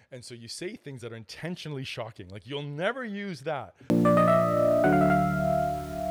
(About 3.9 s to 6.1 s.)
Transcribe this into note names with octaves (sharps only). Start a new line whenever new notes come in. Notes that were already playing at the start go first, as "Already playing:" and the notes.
Already playing: A#2 F3 A#3 D4
D5
D#5
E5
D2 D3 F#3 F#5
F5
E5
F5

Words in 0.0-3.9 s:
And so you say things that are intentionally shocking. Like you'll never use that.